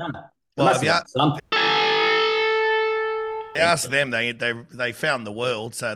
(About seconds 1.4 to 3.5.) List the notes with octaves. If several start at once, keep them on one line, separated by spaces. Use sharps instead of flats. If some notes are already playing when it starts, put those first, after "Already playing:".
A4 G#5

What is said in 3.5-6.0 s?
if you ask them, they, they they found the world, so